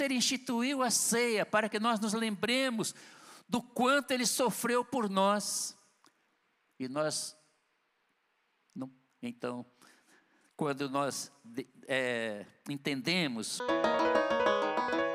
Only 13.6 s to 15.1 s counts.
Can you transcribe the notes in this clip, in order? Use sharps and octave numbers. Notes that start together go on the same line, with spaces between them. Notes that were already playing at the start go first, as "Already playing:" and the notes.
Already playing: B3 B4
E3 C#5
A#3 D#5
E3 C#5
B4
D#4 C#5
A#3 C#5
B4
G#3 C#5
D#3
B3
E3 B4
C#5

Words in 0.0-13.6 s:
ele instituiu a ceia, para que nós nos lembremos do quanto ele sofreu por nós. E nós, não, então, quando nós é, entendemos